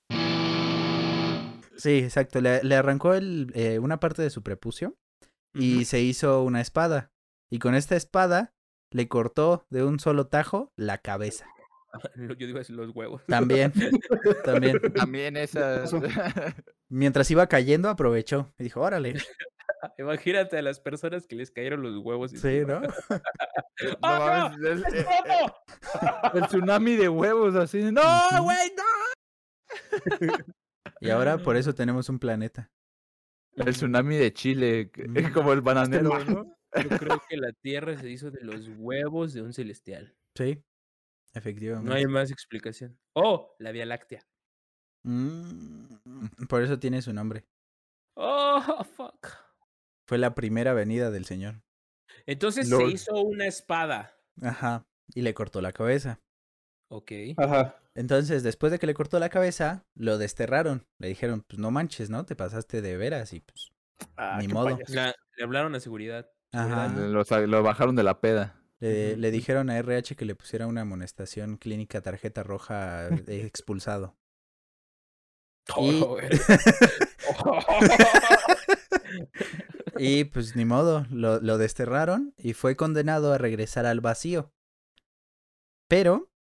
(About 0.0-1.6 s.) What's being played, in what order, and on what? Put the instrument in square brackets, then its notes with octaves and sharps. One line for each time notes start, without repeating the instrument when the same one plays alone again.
[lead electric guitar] A#2 E3